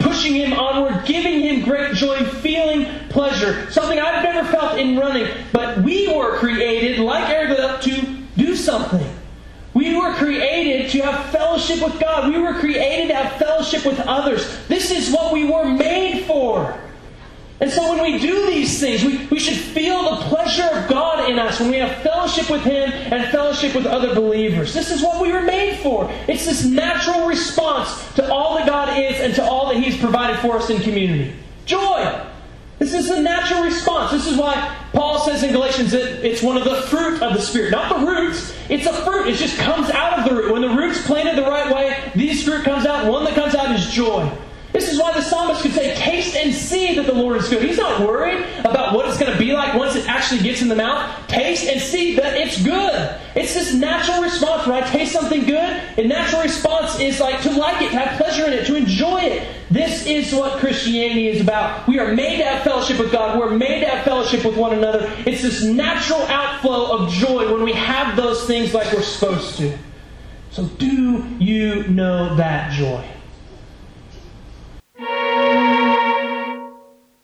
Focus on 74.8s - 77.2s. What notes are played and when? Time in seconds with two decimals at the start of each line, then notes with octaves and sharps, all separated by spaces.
75.01 B3 A#4 C#5